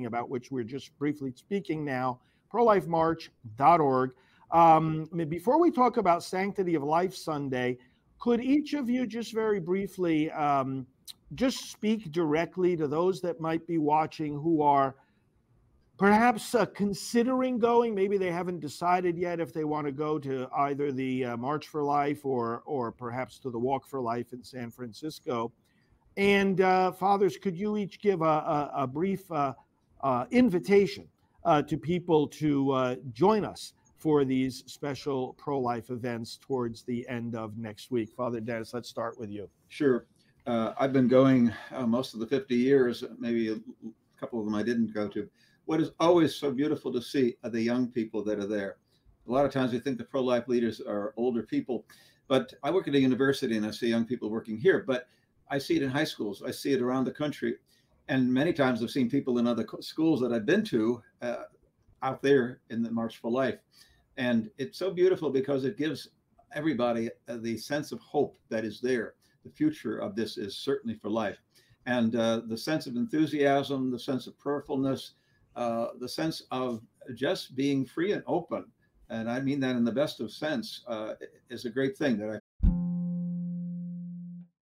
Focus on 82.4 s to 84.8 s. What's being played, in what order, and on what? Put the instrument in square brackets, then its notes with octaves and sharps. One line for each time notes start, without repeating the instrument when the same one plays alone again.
[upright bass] F3 C4